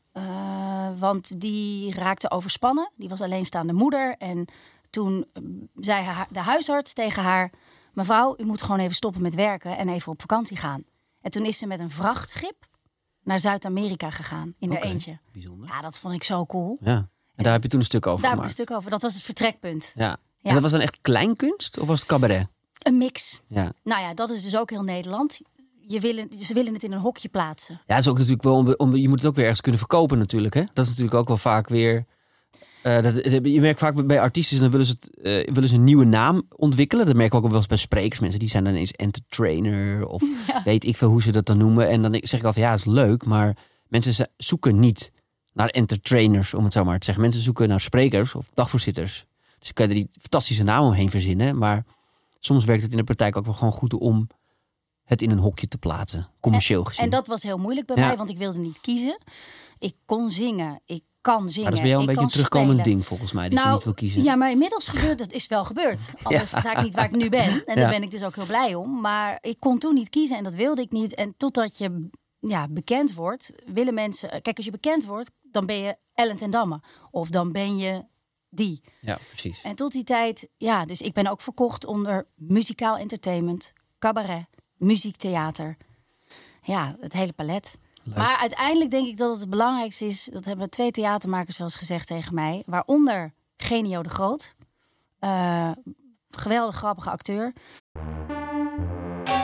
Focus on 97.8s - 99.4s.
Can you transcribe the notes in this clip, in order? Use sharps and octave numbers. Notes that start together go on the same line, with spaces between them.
D#2
D4
F2
C4 G4 C#5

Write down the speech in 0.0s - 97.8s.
Eh, want die raakte overspannen. Die was alleenstaande moeder. En toen eh, zei haar, de huisarts tegen haar... Mevrouw, u moet gewoon even stoppen met werken en even op vakantie gaan. En toen is ze met een vrachtschip naar Zuid-Amerika gegaan. In haar eentje. Bijzonder. Ja, dat vond ik zo cool. Ja. En daar heb je toen een stuk over Daar heb ik een stuk over. Dat was het vertrekpunt. Ja. En dat was dan echt kleinkunst of was het cabaret? Een mix. Ja. Nou ja, dat is dus ook heel Nederland. Je willen, ze willen het in een hokje plaatsen. Ja, het is ook natuurlijk wel om, om je moet het ook weer ergens kunnen verkopen natuurlijk. Hè? Dat is natuurlijk ook wel vaak weer. eh, dat, je merkt vaak bij artiesten, dan willen ze, het, eh, willen ze een nieuwe naam ontwikkelen. Dat merk ik ook wel eens bij sprekers. Mensen die zijn dan ineens entertainer of weet ik veel hoe ze dat dan noemen. En dan zeg ik altijd, ja, dat is leuk, maar mensen zoeken niet naar entertainers, om het zo maar te zeggen. Mensen zoeken naar sprekers of dagvoorzitters. Dus je kan er die fantastische naam omheen verzinnen, maar soms werkt het in de praktijk ook wel gewoon goed om het in een hokje te plaatsen, commercieel gezien. En dat was heel moeilijk bij Ja. mij, want ik wilde niet kiezen. Ik kon zingen, ik kan zingen. Maar dat is bij jou een ik beetje een terugkomend spelen. ding volgens mij, dat je niet wil kiezen. Ja, maar inmiddels gebeurt het, is wel gebeurd. Anders sta ik niet waar ik nu ben. En Ja. daar ben ik dus ook heel blij om. Maar ik kon toen niet kiezen en dat wilde ik niet. En totdat je ja, bekend wordt, willen mensen... Kijk, als je bekend wordt, dan ben je Ellen ten Damme. Of dan ben je die. Ja, precies. En tot die tijd, ja, dus ik ben ook verkocht onder muzikaal entertainment, cabaret, muziektheater. Ja, het hele palet. Maar uiteindelijk denk ik dat het het belangrijkste is, dat hebben twee theatermakers wel eens gezegd tegen mij, waaronder Genio de Groot, eh, geweldig grappige acteur,